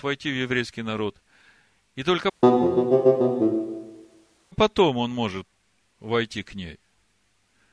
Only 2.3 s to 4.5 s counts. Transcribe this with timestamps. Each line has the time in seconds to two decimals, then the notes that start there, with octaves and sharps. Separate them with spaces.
2.43 B2
2.61 F2
2.76 B2
2.91 C3
3.05 C3
3.20 B2
3.40 A2